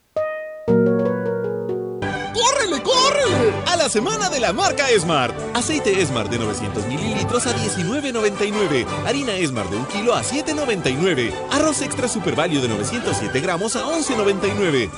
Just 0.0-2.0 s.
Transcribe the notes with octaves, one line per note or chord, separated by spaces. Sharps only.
D#5
A#2 F#3 A#3 A#4
C#5
C#5
B4
A#4
G#4
F#4